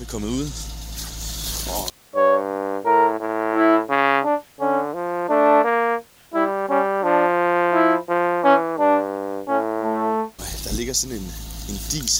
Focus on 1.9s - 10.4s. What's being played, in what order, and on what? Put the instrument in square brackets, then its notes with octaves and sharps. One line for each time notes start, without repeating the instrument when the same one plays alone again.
[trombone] G2 [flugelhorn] C#5
[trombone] A2 [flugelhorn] A#4
[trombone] A2
[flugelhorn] E4
[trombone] C#3
[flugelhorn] D4
[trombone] D3 [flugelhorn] C#4
[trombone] F3
[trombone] A3 [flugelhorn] D4
[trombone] A#3
[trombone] G3 [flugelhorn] E4
[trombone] G3 [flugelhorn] C#4
[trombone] F3 [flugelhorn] D4
[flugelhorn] E4
[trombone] F3
[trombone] E3 [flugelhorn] C#4
[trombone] G2 [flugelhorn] D4
[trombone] A2 [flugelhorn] C#4
[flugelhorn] A3